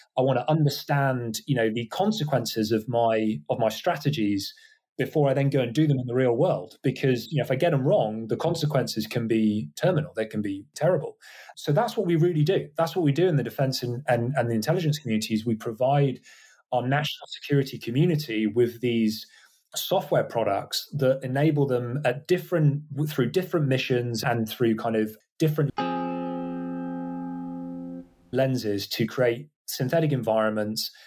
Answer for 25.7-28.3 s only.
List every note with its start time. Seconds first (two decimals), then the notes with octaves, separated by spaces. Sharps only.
25.78 F3 C4 G#4